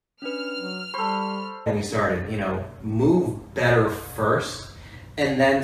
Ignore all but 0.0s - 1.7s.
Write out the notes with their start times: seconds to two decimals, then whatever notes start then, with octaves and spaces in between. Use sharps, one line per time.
0.22 C#4 D4 B4 F6
0.58 F#3
0.94 G3 A4 C5 B5 C#6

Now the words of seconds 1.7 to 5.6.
when we started, you know, move better first, and then